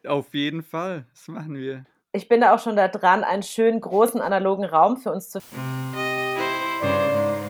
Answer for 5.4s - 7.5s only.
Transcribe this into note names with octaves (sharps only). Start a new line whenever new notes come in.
C3
G4 D#5
E4 C5
G2 C#3 C5 D5
G#2